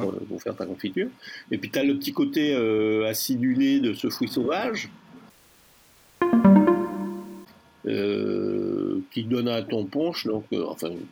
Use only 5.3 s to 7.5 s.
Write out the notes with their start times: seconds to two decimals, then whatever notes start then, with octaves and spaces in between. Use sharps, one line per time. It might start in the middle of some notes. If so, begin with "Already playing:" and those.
6.22 F4
6.33 A#3
6.44 G3
6.56 D#4
6.67 F4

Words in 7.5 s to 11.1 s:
Euh, qui donne à ton punch, donc euh, enfin